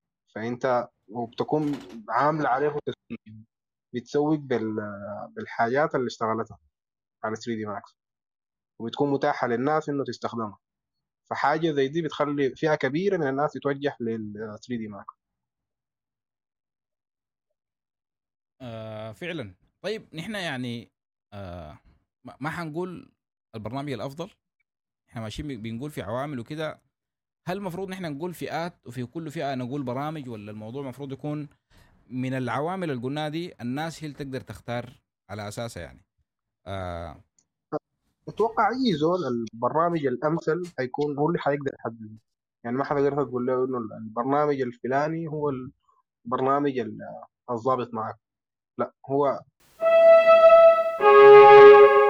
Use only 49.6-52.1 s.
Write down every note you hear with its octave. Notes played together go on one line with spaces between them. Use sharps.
E5
G#4 C#5